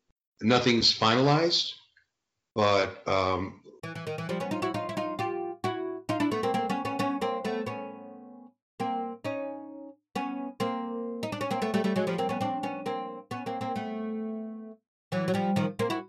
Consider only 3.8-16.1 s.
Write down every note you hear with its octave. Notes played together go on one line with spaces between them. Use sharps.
E3
E3
D#3
E3
F3 G3
B3 C#4
D#4 F4
E4 F#4
D#4 F4
E4
D#4 F4
F4 G4
E4 F#4
D#4 F4
D4 E4
A3 B3
A#3 C4
A#3 C4
B3 C#4
B3 C#4
B3 C#4
A#3 C4
A3 B3
B3 C#4
A#3 C4
C#4 D#4
B3 C#4
A#3 C4
D#4
D4
C#4
A#3 C4
A3 B3
G3 A3
G3 A3
F#3 G#3
F3 G3
A#3 C4
B3 C#4
C4 D4
B3 C#4
A#3 C4
B3 C#4
A#3 C4
A#3 C4
A3 B3
E3 F#3
F#3
F3 G3
D#3 F3
A#3 C4
E4 F#4